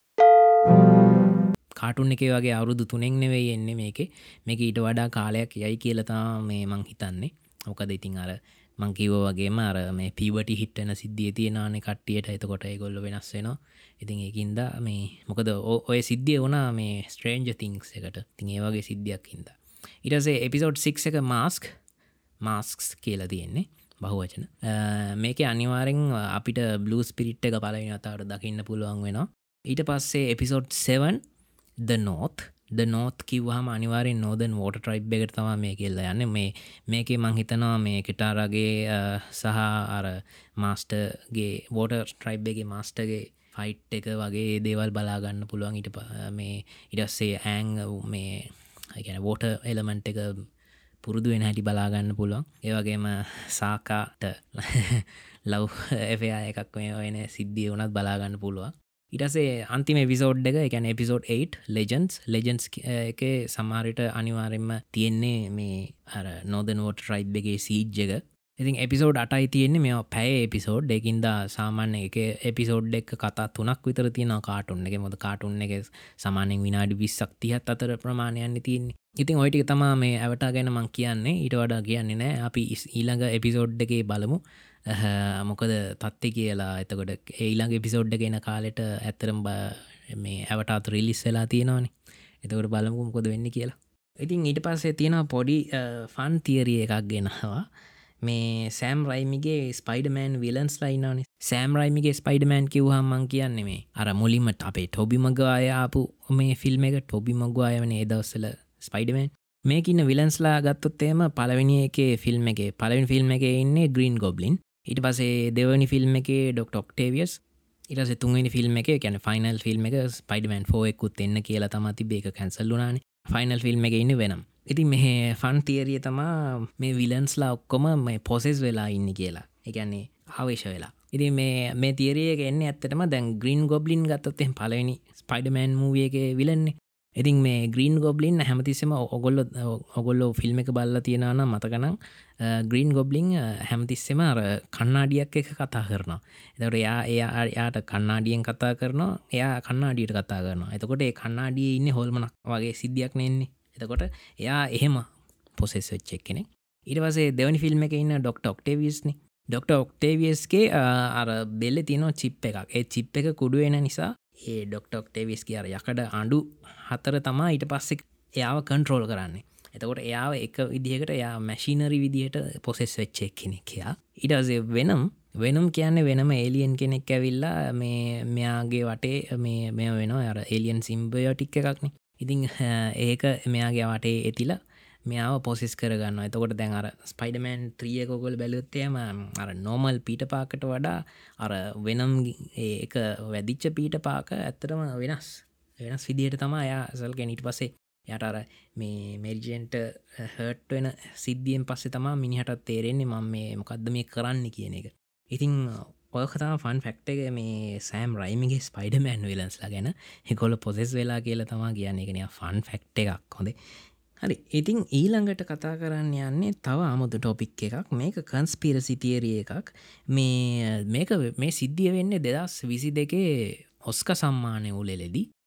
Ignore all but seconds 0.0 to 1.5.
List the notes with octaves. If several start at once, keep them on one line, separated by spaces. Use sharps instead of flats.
A4 F5
B2 F3 G3